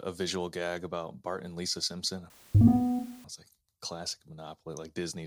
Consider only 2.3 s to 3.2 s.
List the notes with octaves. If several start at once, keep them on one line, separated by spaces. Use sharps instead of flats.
G#2
A#3
B3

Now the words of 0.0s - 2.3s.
a visual gag about Bart and Lisa Simpson. I